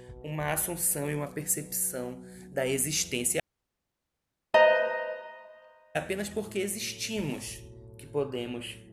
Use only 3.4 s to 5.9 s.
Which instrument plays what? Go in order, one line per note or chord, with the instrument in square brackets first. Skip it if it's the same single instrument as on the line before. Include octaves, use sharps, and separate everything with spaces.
[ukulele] B4 C5 D#5 A#5